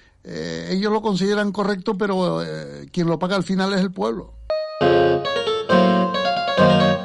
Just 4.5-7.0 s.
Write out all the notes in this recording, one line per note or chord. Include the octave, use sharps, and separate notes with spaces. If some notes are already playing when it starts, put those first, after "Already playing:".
Already playing: D#5
F2 C#3 F3
C#5
A#4
A4
A2 F#3 A#3 C5
C#5
F5
F5
C#5
F#2 D#3 A#3 C5
A#4
C#5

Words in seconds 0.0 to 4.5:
eh, ellos lo consideran correcto, pero eh, quien lo paga al final es el pueblo.